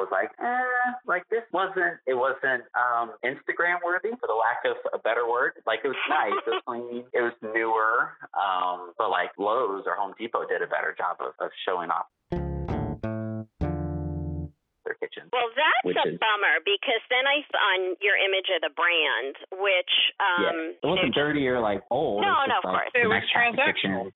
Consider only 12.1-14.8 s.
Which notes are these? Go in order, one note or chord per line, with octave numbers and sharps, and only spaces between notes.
C#2 F3
A#1 D#2 A2 D3
A2
E2 D3 F3